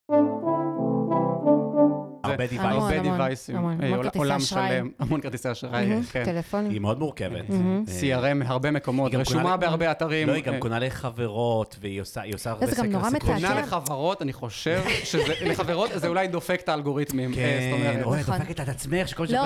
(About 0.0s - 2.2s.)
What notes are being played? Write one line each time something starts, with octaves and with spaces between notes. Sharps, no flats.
A2 A3 C4 D4
D3 C4 E4
C3 E3 A3 C4
C3 E3 G3 C4 E4
D3 A3 C4 D4
D3 G3 C4 D4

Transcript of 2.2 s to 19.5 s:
הרבה device'ים. המון, הרבה דיווייסים, המון. אה, עולם אשראי. שלם, המון כרטיסי אשראי, מהמם, כן. טלפונים. היא מאוד מורכבת. מהמם. אה, CRM, הרבה מקומות, רשומה בהרבה אתרים. לא, היא גם אה, קונה לחברות, והיא עושה הרבה זה גם סקר נורא. מתעתע. קונה לחברות, אני חושב שזה, לחברות זה אולי דופק את האלגוריתמים. אה, זאת כן, אומרת, אוי, את נכון. דופקת את עצמך, שכל לא.